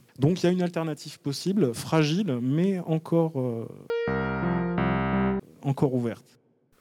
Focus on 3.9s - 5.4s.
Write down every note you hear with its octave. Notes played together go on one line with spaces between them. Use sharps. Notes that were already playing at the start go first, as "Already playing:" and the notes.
Already playing: A#4
C2
F3
C2
G3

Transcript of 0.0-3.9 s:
Donc, il y a une alternative possible, fragile, mais encore, euh,